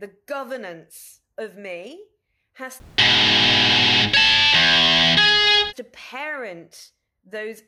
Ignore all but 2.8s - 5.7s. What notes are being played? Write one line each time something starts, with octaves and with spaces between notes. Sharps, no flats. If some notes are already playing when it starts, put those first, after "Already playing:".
G#2 B2
C#5 A5
E2
G#4